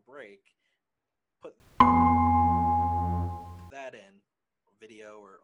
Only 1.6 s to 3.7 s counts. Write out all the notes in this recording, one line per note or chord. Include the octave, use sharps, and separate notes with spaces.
F2 B3 G#5 C6